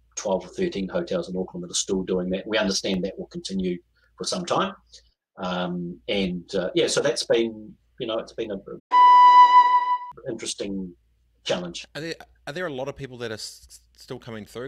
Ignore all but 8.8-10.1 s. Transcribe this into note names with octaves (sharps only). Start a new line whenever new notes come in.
B5